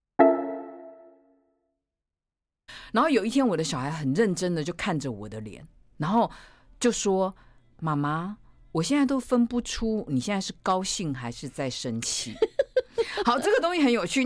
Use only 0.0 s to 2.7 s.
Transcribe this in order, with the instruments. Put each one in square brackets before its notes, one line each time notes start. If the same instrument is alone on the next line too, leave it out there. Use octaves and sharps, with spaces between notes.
[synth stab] C#4 F4 A4 A#4 E5